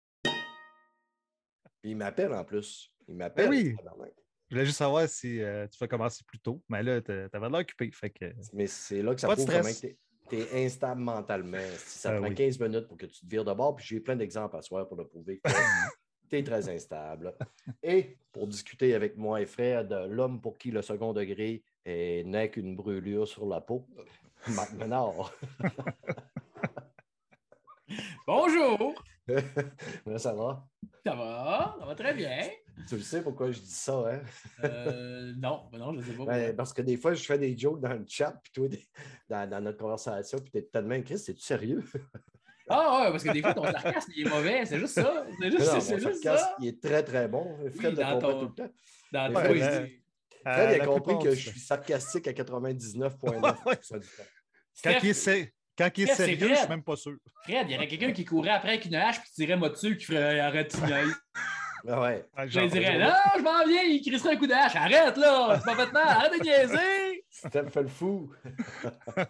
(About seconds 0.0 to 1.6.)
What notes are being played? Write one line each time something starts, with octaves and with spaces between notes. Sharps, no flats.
D#5 A#5